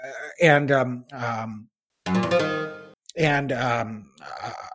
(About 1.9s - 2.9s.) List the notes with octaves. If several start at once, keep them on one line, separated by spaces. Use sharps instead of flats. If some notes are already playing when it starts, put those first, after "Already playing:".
F#2
A#2
E2
F3
D#3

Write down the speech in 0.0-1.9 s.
and, um, um,